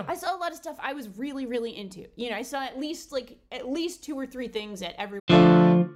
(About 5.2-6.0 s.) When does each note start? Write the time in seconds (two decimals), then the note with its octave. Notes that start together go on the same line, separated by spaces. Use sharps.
5.30 D3 F3 A3 D4 F4 A4